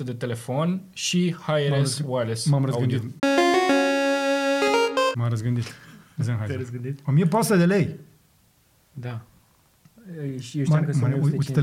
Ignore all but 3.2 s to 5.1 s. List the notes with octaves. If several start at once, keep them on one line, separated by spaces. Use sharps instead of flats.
C#4
F4
F#4
C#4
G#4
A#4
C5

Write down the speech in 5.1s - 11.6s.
M-am răzgândit. Sennheiser. răzgândit? 1400 de lei. Da. Și eu știam Mare, că sunt mare, uite 150.